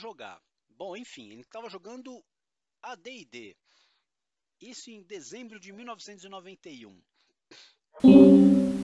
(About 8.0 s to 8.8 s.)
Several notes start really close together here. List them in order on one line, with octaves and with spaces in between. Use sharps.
C4 G3 C#4